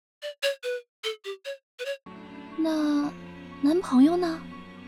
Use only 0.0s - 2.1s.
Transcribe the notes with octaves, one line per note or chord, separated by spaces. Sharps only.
D5
C#5
B4
A4
G4
C#5
B4
C#5